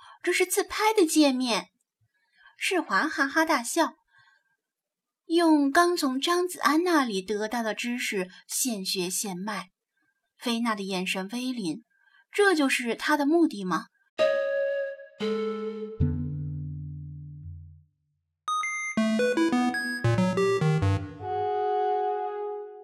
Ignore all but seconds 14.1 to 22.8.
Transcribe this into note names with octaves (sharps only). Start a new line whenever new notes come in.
C#5 D#5
G#3 A4
F2 D3 B3
D#6
C7
A3
B4
E4
B3
G#6
A#2
F#3
G4
D#3
G2
F#4 G#4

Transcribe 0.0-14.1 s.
这是自拍的界面。”世华哈哈大笑，用刚从张子安那里得到的知识现学现卖。菲娜的眼神微凛，这就是他的目的吗？